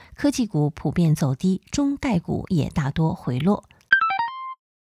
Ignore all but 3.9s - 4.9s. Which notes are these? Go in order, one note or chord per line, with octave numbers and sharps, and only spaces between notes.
G6
E6
G5
A#5
C6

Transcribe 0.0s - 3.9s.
科技股普遍走低，中概股也大多回落。